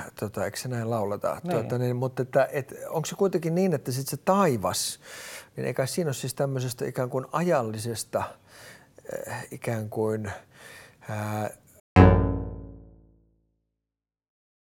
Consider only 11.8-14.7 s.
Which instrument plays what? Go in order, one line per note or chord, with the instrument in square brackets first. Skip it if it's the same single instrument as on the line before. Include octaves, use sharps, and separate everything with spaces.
[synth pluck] A1 F#2